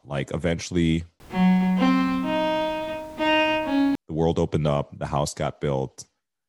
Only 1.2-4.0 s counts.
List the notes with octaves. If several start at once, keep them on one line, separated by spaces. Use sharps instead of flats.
F#3
C4
D#4
D#4
C#4